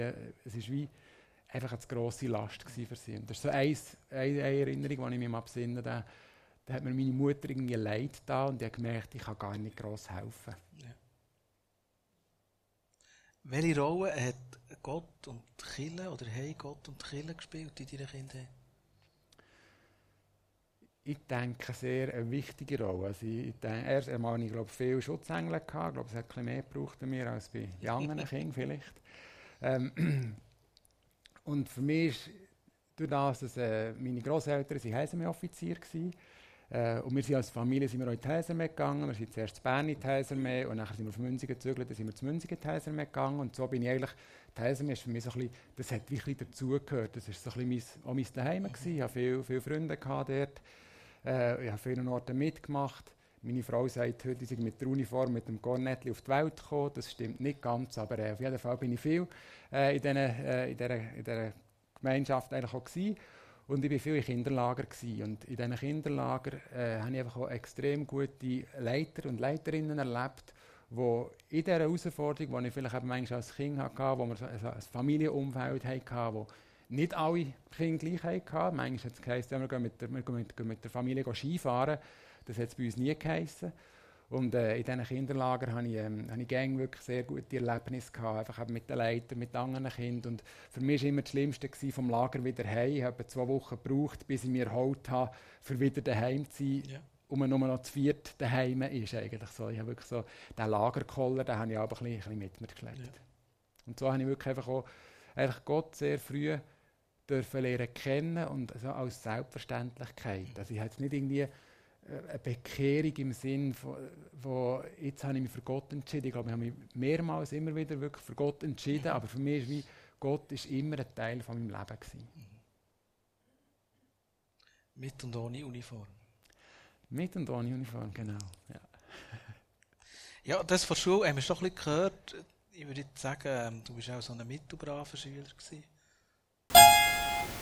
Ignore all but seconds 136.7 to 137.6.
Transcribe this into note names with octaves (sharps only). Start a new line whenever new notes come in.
F5 G#5